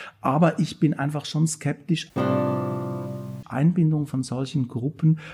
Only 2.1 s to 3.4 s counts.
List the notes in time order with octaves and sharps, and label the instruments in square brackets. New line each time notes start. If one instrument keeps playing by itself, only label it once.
[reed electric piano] A2 C3 G3 [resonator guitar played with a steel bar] E3 F3 D4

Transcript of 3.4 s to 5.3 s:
Einbindung von solchen Gruppen